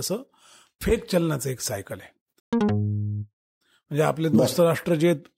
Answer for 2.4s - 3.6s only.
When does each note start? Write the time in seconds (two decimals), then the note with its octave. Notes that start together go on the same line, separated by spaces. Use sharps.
2.53 A#3
2.61 G#3
2.69 G#2